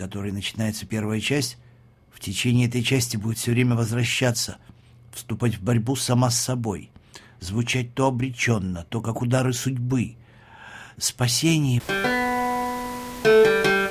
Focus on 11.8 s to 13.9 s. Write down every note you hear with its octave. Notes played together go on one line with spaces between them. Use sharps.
G3
B3
A3
G3
G3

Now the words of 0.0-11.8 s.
которой начинается первая часть, течение этой части будет все время возвращаться, вступать в борьбу сама с собой, звучать то обреченно, то как удары судьбы. Спасение